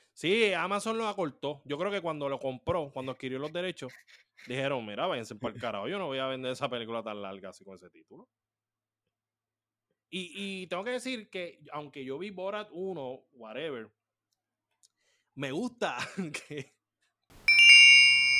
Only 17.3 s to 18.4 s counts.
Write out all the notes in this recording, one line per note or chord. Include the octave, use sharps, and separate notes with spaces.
D7
F7
C#7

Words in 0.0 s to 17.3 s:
Sí, Amazon lo acortó. Yo creo que cuando lo compró, cuando adquirió los derechos, dijeron, mira, váyanse para el carajo, yo no voy a vender esa película tan larga así con ese título. Y, y tengo que decir que, aunque yo vi Borat 1, whatever, me gusta que